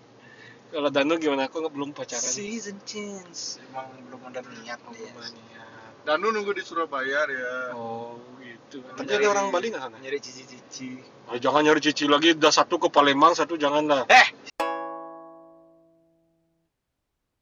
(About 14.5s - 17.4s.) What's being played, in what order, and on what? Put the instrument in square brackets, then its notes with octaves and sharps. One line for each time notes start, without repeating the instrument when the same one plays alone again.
[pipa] E3 C#4 C#5